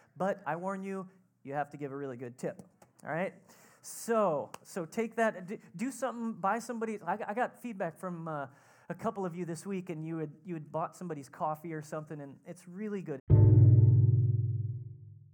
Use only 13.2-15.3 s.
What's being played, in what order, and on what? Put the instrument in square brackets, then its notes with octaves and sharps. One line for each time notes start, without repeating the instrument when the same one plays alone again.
[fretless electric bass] G#2 B2 D3